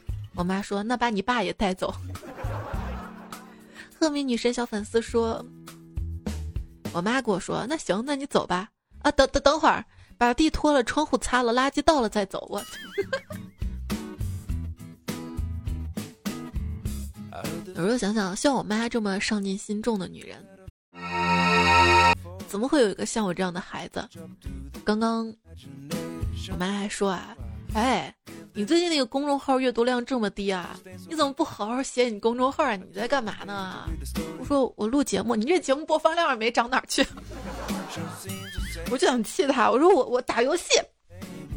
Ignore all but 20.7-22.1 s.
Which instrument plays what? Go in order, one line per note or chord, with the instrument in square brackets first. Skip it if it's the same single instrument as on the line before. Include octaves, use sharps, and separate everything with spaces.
[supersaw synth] F2 A#5 E6 C#7 D#7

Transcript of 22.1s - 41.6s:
怎么会有一个像我这样的孩子？刚刚我妈还说啊。哎，你最近那个公众号阅读量这么低啊？你怎么不好好写你公众号啊？你在干嘛呢？我说我录节目，你这节目播放量也没涨哪儿去。我就想气他，我说我我打游戏。